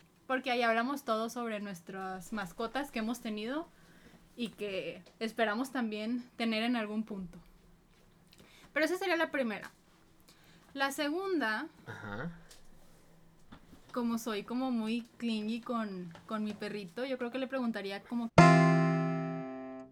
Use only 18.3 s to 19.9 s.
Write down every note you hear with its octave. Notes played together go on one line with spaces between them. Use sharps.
C3 E3 C4 F4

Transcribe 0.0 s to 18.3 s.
Porque ahí hablamos todo sobre nuestras mascotas que hemos tenido y que esperamos también tener en algún punto. Pero esa sería la primera. La segunda, Ajá. Como soy como muy clingy con, con mi perrito, yo creo que le preguntaría como